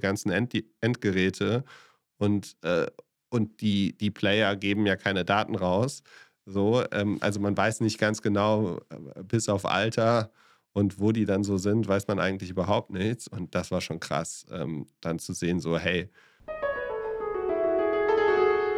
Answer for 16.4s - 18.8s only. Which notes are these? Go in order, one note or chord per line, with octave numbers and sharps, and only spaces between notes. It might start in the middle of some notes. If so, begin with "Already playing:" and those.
D#5
C#5
B4
A4
A4
G#4
F#4
E4
F#4
G#4
G#4
A4
G#4
F#4
G#4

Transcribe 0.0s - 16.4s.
ganzen End Endgeräte. Und, äh, und die, die Player geben ja keine Daten raus. So, ähm, also man weiß nicht ganz genau, äh, bis auf Alter und wo die dann so sind, weiß man eigentlich überhaupt nichts. Und das war schon krass, ähm, dann zu sehen, so, hey,